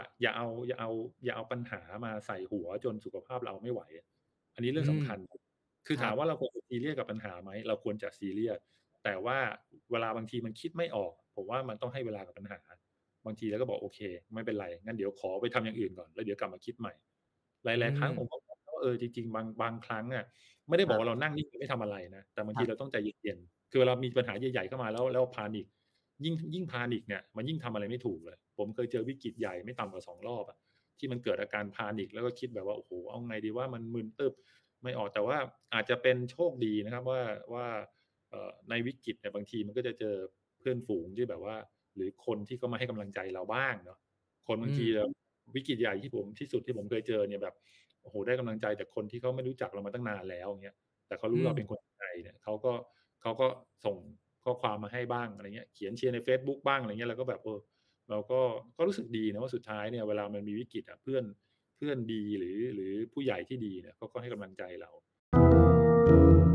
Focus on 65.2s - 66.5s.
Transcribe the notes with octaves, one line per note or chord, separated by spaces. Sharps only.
E2 C3 E3 B3
A#3
E2 C#3 E3